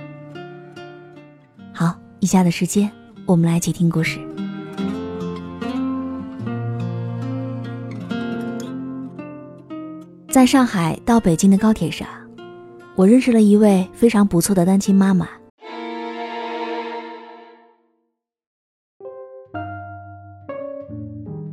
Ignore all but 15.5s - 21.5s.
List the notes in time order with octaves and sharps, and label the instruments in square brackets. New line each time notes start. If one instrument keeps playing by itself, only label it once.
[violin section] A#3 E4 F4 A4
[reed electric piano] G4 C5
G2 D#4 F5 F6
C#4 C#5 D5
F2 A2 D4
D#3 G3 G#4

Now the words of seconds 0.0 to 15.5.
好，以下的时间我们来一起听故事。在上海到北京的高铁上，我认识了一位非常不错的单亲妈妈，